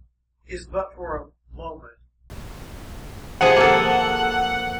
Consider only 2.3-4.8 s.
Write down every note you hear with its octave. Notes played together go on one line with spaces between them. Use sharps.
C3 F3 G#4 F#5
A#3 A4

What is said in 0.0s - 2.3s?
is but for a moment.